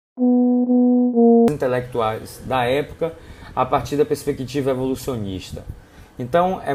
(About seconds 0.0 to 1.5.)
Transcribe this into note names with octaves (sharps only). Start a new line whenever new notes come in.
B3
B3
A#3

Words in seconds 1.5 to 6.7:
intelectuais da época a partir da perspectiva evolucionista. Então é